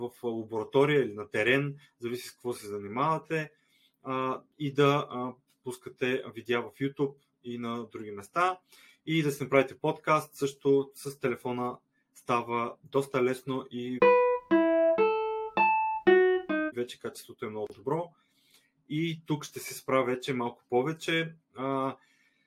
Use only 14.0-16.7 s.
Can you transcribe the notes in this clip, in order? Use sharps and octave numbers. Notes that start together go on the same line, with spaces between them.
B4
E4
A4
A5
F#4
D#4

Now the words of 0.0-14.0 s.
в лаборатория или на терен, зависи с какво се занимавате, а, и да а, пускате видеа в YouTube и на други места. И да се направите подкаст също с телефона става доста лесно и